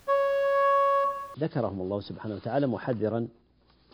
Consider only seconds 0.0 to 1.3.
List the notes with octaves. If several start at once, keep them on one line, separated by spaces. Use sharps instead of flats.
C#5